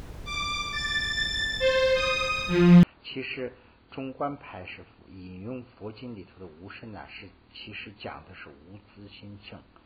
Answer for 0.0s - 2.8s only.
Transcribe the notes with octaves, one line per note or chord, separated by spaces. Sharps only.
D6
A6
C5
D#6
F3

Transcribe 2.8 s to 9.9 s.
其实中观派是引用佛经里头的无声呢，是其实讲的是无自心圣，